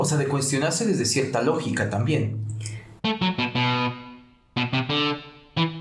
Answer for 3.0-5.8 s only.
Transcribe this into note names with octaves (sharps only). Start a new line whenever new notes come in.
A3
F#3
B2
B2
B2
C3
D3
E3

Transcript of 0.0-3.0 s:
O sea, de cuestionarse desde cierta lógica también.